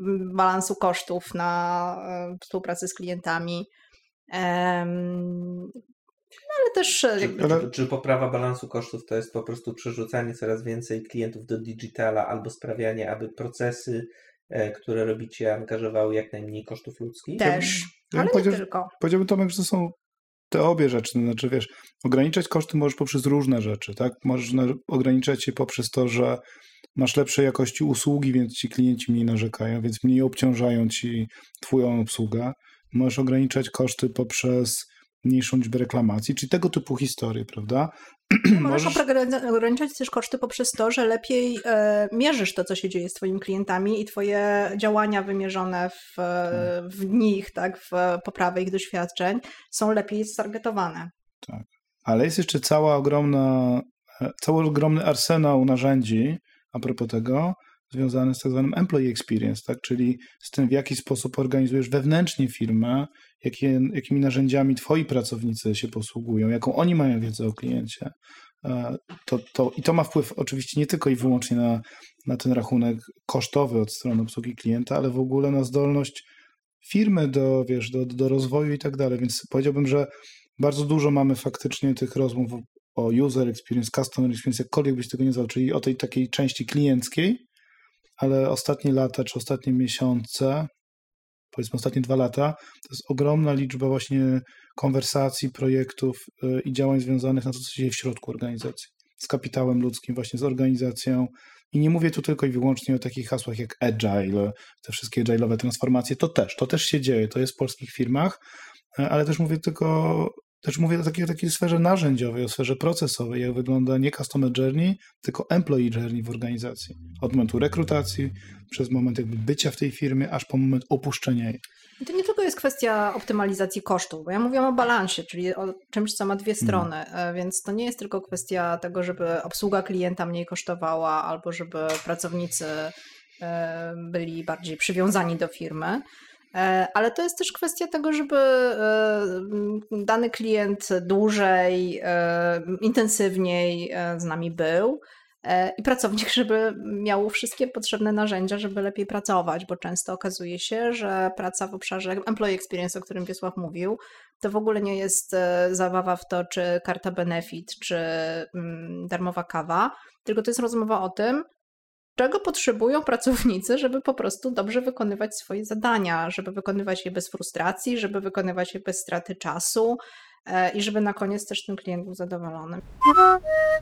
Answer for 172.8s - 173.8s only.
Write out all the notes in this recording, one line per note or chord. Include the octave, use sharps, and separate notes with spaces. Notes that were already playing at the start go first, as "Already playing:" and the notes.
D4 C6
F#4 E6
D#5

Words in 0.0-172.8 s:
balansu kosztów na e, współpracy z klientami. Ale też. Czy, czy, czy, poprawa balansu kosztów to jest po prostu przerzucanie coraz więcej klientów do digitala albo sprawianie, aby procesy, które robicie, angażowały jak najmniej kosztów ludzkich? Też. Ja ale nie tylko. Powiedziałbym Tomek, że to są te obie rzeczy, to znaczy wiesz, ograniczać koszty możesz poprzez różne rzeczy, tak? Możesz ograniczać je poprzez to, że masz lepszej jakości usługi, więc ci klienci mniej narzekają, więc mniej obciążają ci twoją obsługę. Możesz ograniczać koszty poprzez mniejszą liczbę reklamacji, czyli tego typu historie, prawda? Możesz ograniczać też koszty poprzez to, że lepiej e, mierzysz to, co się dzieje z twoimi klientami i twoje działania wymierzone w, e, tak. w nich, tak, w poprawę ich doświadczeń są lepiej stargetowane. Tak. Ale jest jeszcze cała ogromna, e, cały ogromny arsenał narzędzi a propos tego, związany z tak zwanym employee experience, tak? czyli z tym, w jaki sposób organizujesz wewnętrznie firmę, jakie, jakimi narzędziami twoi pracownicy się posługują, jaką oni mają wiedzę o kliencie. E, to, to, I to ma wpływ oczywiście nie tylko i wyłącznie na, na ten rachunek kosztowy od strony obsługi klienta, ale w ogóle na zdolność firmy do, wiesz, do, do rozwoju i tak dalej. Więc powiedziałbym, że bardzo dużo mamy faktycznie tych rozmów o user experience, customer experience, jakkolwiek byś tego nie nazwał, czyli o tej takiej części klienckiej, ale ostatnie lata, czy ostatnie miesiące, powiedzmy ostatnie dwa lata, to jest ogromna liczba właśnie konwersacji, projektów y, i działań związanych na to, co się dzieje w środku organizacji, z kapitałem ludzkim, właśnie z organizacją. I nie mówię tu tylko i wyłącznie o takich hasłach jak agile, te wszystkie agile'owe transformacje, to też, to też się dzieje, to jest w polskich firmach, y, ale też mówię tylko też mówię o takiej, takiej sferze narzędziowej, o sferze procesowej, jak wygląda nie customer journey, tylko employee journey w organizacji. Od momentu rekrutacji, przez moment jakby bycia w tej firmie, aż po moment opuszczenia jej. I to nie tylko jest kwestia optymalizacji kosztów, bo ja mówiłam o balansie, czyli o czymś, co ma dwie mhm. strony, hmm. więc to nie jest tylko kwestia tego, żeby obsługa klienta mniej kosztowała, albo żeby pracownicy e, byli bardziej przywiązani do firmy, E, ale to jest też kwestia tego, żeby e, dany klient dłużej, e, intensywniej z nami był i pracownik, żeby miał wszystkie potrzebne narzędzia, żeby lepiej pracować, bo często okazuje się, że praca w obszarze employee experience, o którym Wiesław mówił, to w ogóle nie jest zabawa w to, czy karta benefit, czy mm, darmowa kawa, tylko to jest rozmowa o tym, czego potrzebują pracownicy, żeby po prostu dobrze wykonywać swoje zadania, żeby wykonywać je bez frustracji, żeby wykonywać je bez straty czasu e, i żeby na koniec też ten klient był zadowolony.